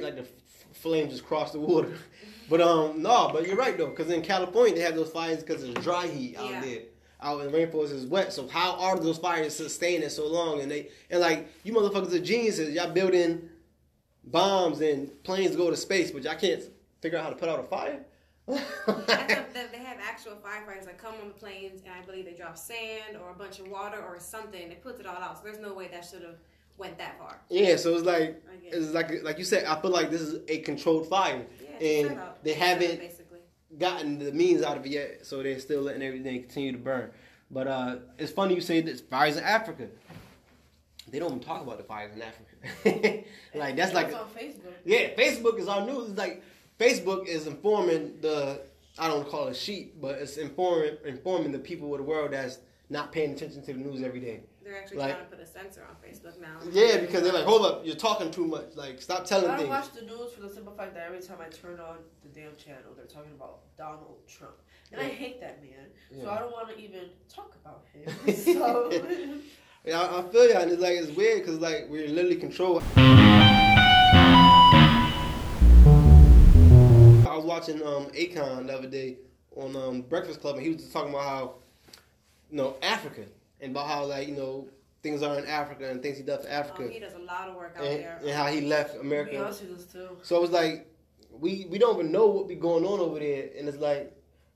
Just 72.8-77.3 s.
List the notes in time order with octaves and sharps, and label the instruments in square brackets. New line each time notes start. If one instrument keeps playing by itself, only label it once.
[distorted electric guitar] C3
G#2
G5
F#5
F2
B5
D#2
[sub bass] A#1
D3
D2
A#1
D1
E2
B2
A#2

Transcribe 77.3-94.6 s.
I was watching um Akon the other day on um Breakfast Club, and he was just talking about how you know Africa and about how like you know things are in Africa and things he does for Africa, Oh, he does a lot of work out and, there. and how he left America. Beyonce does too. So it was like we we don't even know what be going on over there, and it's like